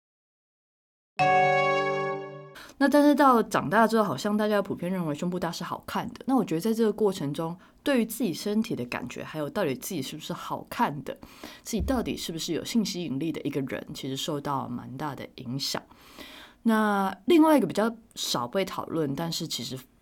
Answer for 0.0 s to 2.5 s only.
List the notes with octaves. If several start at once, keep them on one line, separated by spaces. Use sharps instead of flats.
D3 G3 C#5 F#5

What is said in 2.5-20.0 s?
那但是到长大之后，好像大家普遍认为胸部大是好看的。那我觉得在这个过程中，对于自己身体的感觉，还有到底自己是不是好看的，自己到底是不是有性吸引力的一个人，其实受到蛮大的影响。那另外一个比较少被讨论，但是其实